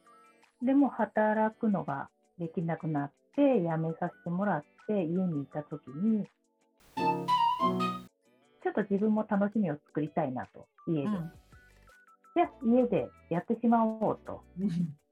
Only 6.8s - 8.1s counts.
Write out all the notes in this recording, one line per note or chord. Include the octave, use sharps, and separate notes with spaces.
C#3 F3 A#3 D#4 A5
B5
A#5
B5
B2 F#3 B3 E4 C6
D#6